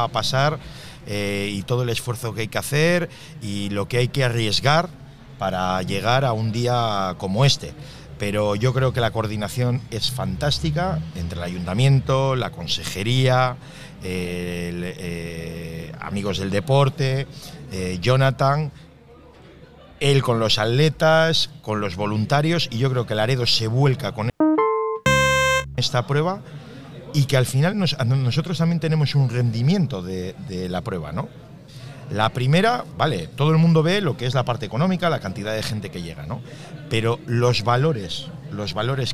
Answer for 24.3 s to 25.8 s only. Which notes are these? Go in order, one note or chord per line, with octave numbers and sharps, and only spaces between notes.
D#4
A4 C6
C#2 C5